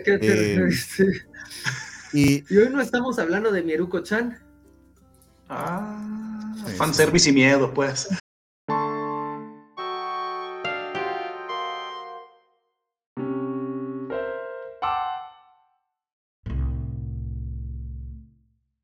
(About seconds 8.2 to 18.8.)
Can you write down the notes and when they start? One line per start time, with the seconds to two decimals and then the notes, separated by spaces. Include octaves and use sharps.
8.68 D3 A3 A5 C6 C#6
9.78 F#3 A4 D#5 G5 C#6 E6
10.65 D4 F5
10.95 F4 G4 C5 F#5
11.49 A#3 C6
13.17 C3 C#4
14.10 A#4 C5 E5
14.82 F#5 G5 A5 C6 D6 E6
16.46 C2 A2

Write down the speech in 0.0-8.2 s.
Eh, y, y, hoy no estamos hablando de Mieruko-chan. Ah. Fanservice y miedo, pues.